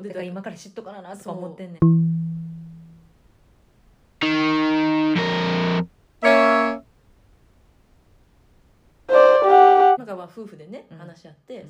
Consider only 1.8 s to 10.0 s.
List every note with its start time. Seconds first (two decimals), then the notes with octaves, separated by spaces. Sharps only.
1.82 E3
4.23 D#3
5.15 F2 A#4
6.24 A#3 C#4 C#5 E5
9.10 C5 D5
9.45 G4 F#5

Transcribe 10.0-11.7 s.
なんかまあ夫婦でね、うん。話し合って、うん。